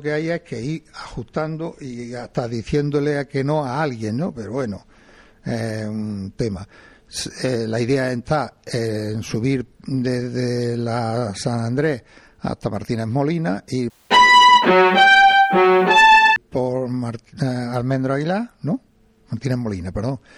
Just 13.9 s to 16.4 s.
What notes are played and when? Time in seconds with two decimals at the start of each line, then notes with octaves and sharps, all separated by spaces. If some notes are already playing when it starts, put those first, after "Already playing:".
14.12 B5
14.66 F#3
14.96 G5
15.53 F#3
15.89 A5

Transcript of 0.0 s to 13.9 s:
que hay es que ir ajustando y hasta diciéndole a que no a alguien, ¿no? Pero bueno, es un tema. Eh, la idea está en subir desde la San Andrés hasta Martínez Molina y